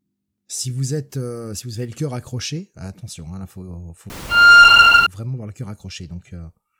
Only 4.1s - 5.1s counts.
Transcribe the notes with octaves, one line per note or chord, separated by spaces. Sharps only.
F6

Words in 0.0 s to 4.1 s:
si vous êtes euh, si vous avez le cœur accroché, attention, hein, là faut faut